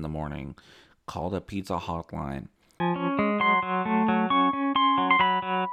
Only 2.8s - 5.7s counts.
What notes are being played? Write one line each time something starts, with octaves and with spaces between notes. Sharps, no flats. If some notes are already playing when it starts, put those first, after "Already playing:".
Already playing: F3 G#5
C#4
G#3
F#3 C6
F#3
A3
F#3
C#4 C#6
C#4
C#4 C6
F#3
C6
F#3 B5
F#3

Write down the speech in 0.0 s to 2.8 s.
the morning, called a pizza hotline,